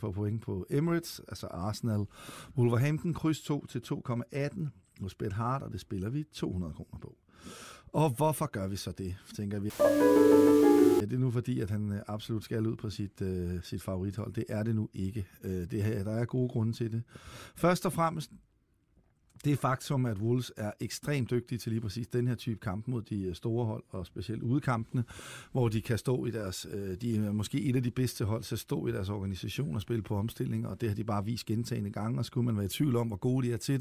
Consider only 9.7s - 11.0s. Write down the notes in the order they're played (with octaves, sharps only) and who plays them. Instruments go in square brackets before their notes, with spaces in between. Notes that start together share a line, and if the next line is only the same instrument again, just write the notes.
[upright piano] D5
[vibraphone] D4 [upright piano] C#5
[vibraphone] G#4 [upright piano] B4
[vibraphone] D4 [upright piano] A4
[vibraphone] D4 [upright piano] A4
[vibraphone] D4 [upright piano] A4
[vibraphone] F4 [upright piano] G#4
[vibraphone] F4 [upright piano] F#4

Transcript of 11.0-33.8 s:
Er det nu fordi, at han øh, absolut skal ud på sit, uh, sit favorithold? Det er det nu ikke. Uh, det her, der er gode grunde til det. Først og fremmest, det er faktum, at Wolves er ekstremt dygtige til lige præcis den her type kamp mod de øh, store hold, og specielt udkampene, hvor de kan stå i deres, øh, de er måske et af de bedste hold til at stå i deres organisation og spille på omstilling, og det har de bare vist gentagende gange, og skulle man være i tvivl om, hvor gode de er til